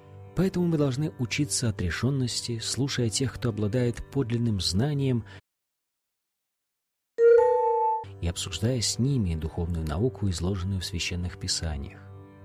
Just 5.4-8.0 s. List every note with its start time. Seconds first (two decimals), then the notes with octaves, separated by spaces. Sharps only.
7.18 A#4
7.28 B4
7.38 A5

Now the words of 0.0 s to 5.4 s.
Поэтому мы должны учиться отрешенности, слушая тех, кто обладает подлинным знанием